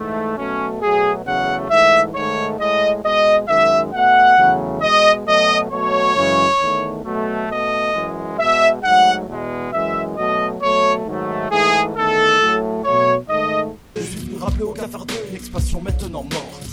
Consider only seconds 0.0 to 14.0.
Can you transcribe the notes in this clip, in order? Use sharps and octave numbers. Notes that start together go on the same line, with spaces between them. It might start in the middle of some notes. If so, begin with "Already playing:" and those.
Already playing: G#2 E3 A3
B2 F#3 A3 C#4
B2 F#3 A3 G#4
E2 C#3 F#3 A3 F#5
G#2 E3 A3 E5
G#2 D#3 A3 C#5
A2 G#3 D#5
B2 G#3 D#5
F#2 D#3 G#3 E5
B2 A3 F#5
E2 C#3 F#3 A3
B2 G#3 D#5
B2 F#3 A3 D#5
B2 F#3 A3 C#5
F#2 C#3 E3 G#3
E2 D#3 A3
B2 F#3 A3
B2 A3 D#5
F#2 E3 G#3
B2 G#3 E5
G#2 F#3 A3 F#5
E2 B2 G#3
F#2 E3 G#3 E5
B2 F#3 A3 D#5
B2 F#3 A3 C#5
G#2 D#3 F#3 A3
G#2 E3 A3 G#4
E2 D#3 A3 A4
A2 F#3 A3
B2 F#3 A3 C#5
G#2 D#3 A3 D#5